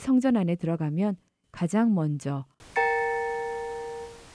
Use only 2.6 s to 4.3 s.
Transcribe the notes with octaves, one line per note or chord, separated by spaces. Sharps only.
A#4 G5 A#5 A6 C#7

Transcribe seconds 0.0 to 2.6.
성전 안에 들어가면 가장 먼저